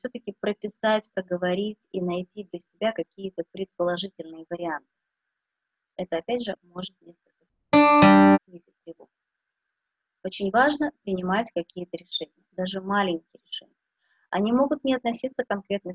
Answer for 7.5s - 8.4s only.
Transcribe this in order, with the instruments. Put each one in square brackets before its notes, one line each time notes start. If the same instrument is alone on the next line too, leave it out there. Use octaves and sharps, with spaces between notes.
[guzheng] D4
G3